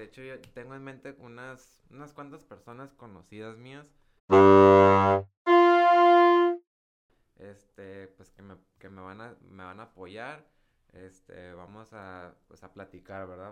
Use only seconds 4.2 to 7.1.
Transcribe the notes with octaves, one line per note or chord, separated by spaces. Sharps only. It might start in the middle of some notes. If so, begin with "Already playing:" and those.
G2
F4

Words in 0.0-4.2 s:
De hecho, yo tengo en mente unas, unas cuantas personas conocidas mías,